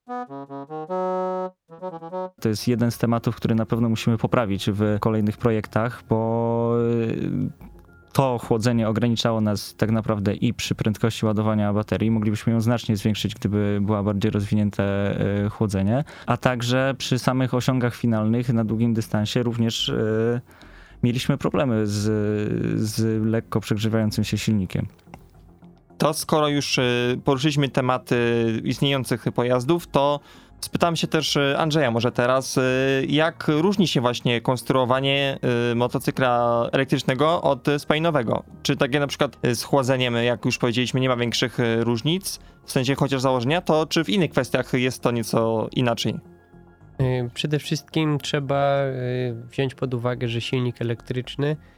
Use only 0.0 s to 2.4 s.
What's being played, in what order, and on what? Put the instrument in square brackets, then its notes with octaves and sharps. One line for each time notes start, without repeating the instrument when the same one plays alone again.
[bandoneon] B3
C#3
C#3
D#3
F#3
E3
F#3
E3
E3
F#3